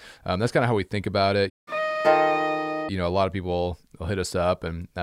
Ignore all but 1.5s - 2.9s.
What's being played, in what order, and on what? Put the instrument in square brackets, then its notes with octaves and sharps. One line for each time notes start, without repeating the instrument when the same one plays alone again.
[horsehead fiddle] D#5
[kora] D#3 F4 A4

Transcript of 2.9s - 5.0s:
You know, a lot of people will hit us up, and